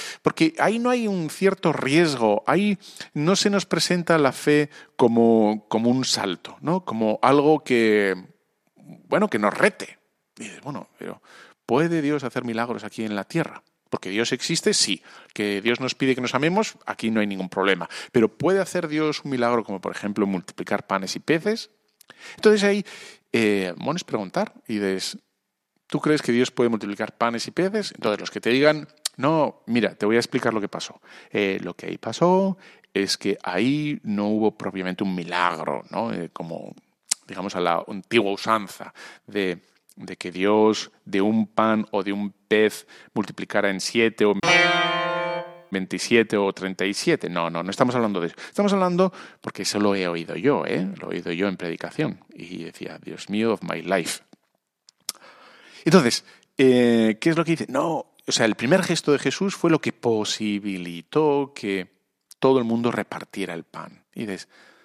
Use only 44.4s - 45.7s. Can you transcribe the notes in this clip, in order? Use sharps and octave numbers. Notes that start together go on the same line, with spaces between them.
E3 F3